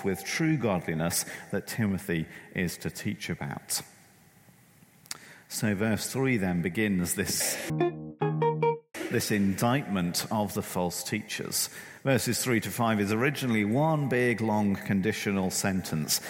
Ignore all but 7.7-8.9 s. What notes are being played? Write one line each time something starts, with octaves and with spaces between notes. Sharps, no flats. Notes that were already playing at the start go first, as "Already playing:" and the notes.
Already playing: D#2 D#3
F4
D#2 D#3 G#4
A#4
A#4